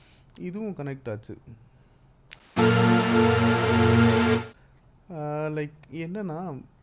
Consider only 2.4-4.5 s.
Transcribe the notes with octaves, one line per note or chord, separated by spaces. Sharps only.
F#2 A#2 A#3 A4 F6